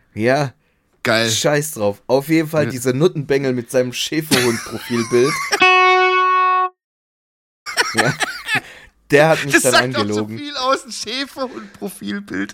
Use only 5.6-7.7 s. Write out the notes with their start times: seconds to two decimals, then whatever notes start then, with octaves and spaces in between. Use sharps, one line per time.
5.62 F#4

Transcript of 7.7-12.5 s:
ja. Der hat mich das dann sagt doch angelogen. so viel aus, ein Schäferhund-Profilbild.